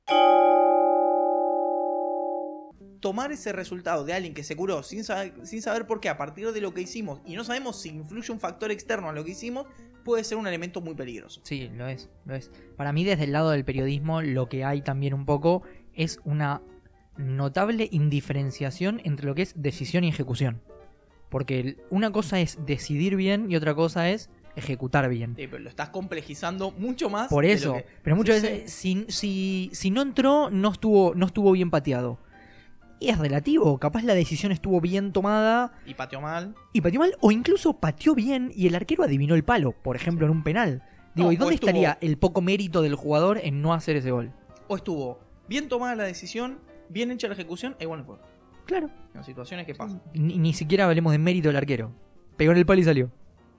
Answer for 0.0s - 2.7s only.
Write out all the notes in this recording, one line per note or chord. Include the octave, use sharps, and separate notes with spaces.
D#4 F4 C#5 D5 G5 G#5